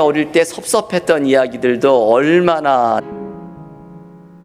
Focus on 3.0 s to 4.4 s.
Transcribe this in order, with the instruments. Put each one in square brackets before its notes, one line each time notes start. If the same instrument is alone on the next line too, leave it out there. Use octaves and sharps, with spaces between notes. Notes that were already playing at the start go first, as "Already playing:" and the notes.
Already playing: [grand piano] C#3 E3 G#3
[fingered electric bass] G3
F3
D#3
F3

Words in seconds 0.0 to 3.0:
어릴 때 섭섭했던 이야기들도 얼마나